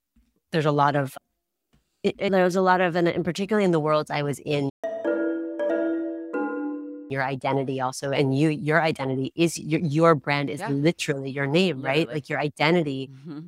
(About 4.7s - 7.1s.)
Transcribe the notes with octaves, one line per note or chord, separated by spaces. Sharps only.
E5
E4 B4 D5
D5
E4 B4 E5
D4 F#4 B4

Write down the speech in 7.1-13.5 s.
your identity also and you your identity is your your brand is Yeah. literally your name, right? Like your identity Mhm.